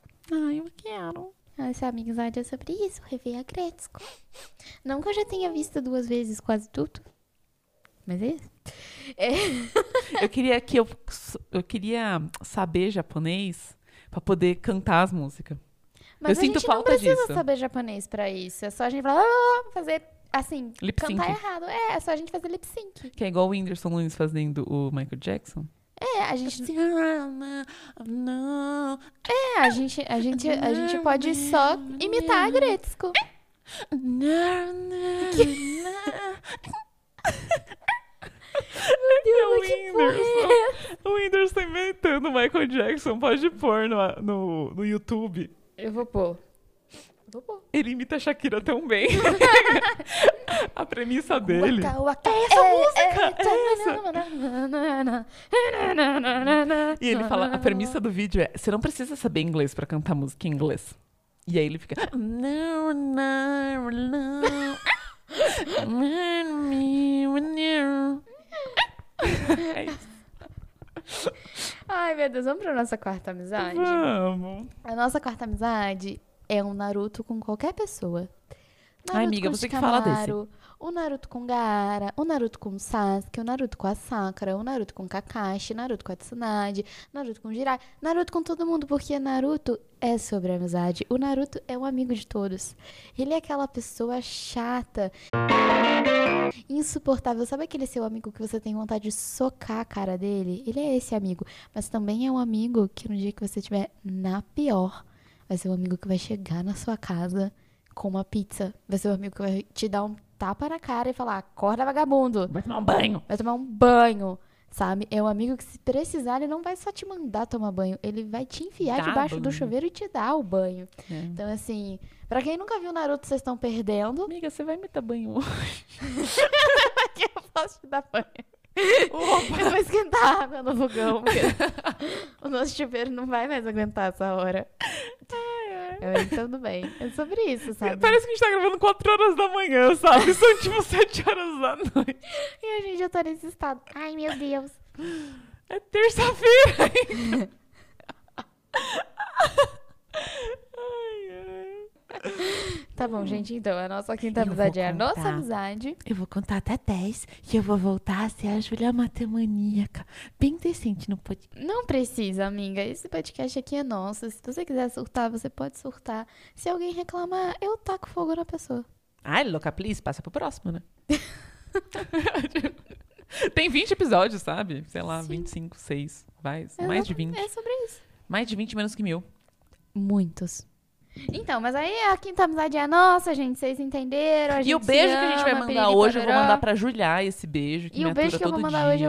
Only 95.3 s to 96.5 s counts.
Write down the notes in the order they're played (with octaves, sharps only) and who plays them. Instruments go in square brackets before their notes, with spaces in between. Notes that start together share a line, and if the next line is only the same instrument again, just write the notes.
[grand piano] A#2
[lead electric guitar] A2 C4 [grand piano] A3 A#5 C#6
[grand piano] A#4 E5 A#5
[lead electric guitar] A#3 D4
[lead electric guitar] C4 [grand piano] D5
[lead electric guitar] C#2 [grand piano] D7 D#7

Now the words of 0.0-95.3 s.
Ai, eu quero. Essa amizade é sobre isso, rever a Gretzko. Não que eu já tenha visto duas vezes quase tudo. Mas é isso. É. Eu queria que eu, eu queria saber japonês pra poder cantar as músicas. Mas Eu a sinto gente falta não precisa disso. saber japonês pra isso. É só a gente falar, fazer assim, Lip sync. cantar errado. É, é só a gente fazer lip sync. Que é igual o Whindersson Nunes fazendo o Michael Jackson. É, a gente não, não. É, a gente, a gente, a gente pode só imitar a Gretzko. Não, não, Deus, É o Whindersson. O Whindersson inventando o Michael Jackson. Pode pôr no, no, no YouTube. Eu vou pôr. Ele imita a Shakira tão bem. a premissa dele. Waka, waka. É essa música, é E ele fala, a premissa do vídeo é, você não precisa saber inglês pra cantar música em inglês. E aí ele fica, não, não, não. É isso. Ai, meu Deus, vamos pra nossa quarta amizade? Vamos. A nossa quarta amizade é um Naruto com qualquer pessoa. Ai, amiga, você que fala desse. Shikamaru, O Naruto com Gaara, o Naruto com Sasuke, o Naruto com a Sakura, o Naruto com Kakashi, Naruto com a Tsunade, Naruto com Jirai, Naruto com todo mundo, porque Naruto é sobre amizade. O Naruto é um amigo de todos. Ele é aquela pessoa chata,